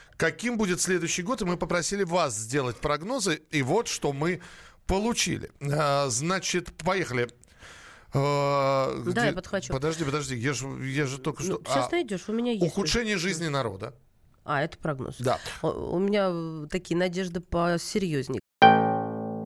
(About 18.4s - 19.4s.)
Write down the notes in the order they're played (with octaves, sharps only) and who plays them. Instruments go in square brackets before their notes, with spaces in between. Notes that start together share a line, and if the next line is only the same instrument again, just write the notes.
[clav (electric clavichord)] A1 G5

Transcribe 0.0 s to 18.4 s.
каким будет следующий год, и мы попросили вас сделать прогнозы, и вот что мы получили. А, значит, поехали. А, да, где... я подхвачу. Подожди, подожди, я же, я же только ну, что... Сейчас а, найдешь, у меня есть. Ухудшение жизни народа. А, это прогноз. Да. У меня такие надежды посерьезнее.